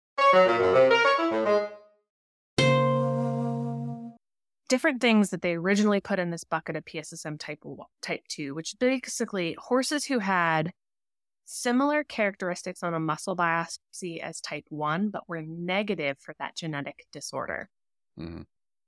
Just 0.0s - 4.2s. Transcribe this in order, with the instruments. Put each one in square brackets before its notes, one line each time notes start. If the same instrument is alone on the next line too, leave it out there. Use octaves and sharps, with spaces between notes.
[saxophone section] C#5
F#3
A#2
F#2
C3
A#4
C#5
E4
A2
G#3
[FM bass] C#3 [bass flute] A#3 [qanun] C5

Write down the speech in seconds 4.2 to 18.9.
different things that they originally put in this bucket of PSSM type type 2, which basically horses who had similar characteristics on a muscle biopsy as type 1 but were negative for that genetic disorder. Mm-hmm